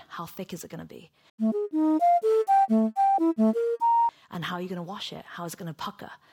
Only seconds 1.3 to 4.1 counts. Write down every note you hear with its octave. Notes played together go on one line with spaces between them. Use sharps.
A3
G#4
D#4
F5
A4
G5
A3
G5
E4
A3
A#4
A#5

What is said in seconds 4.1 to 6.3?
And how are you going to wash it? How is it going to pucker?